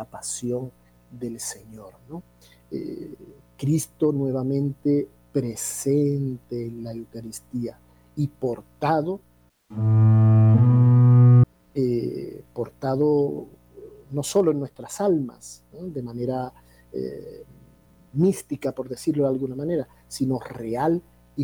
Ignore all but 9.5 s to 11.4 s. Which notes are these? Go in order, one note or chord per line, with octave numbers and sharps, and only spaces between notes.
A2
B2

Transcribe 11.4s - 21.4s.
eh, portado no solo en nuestras almas, de manera eh, mística, por decirlo de alguna manera, sino real y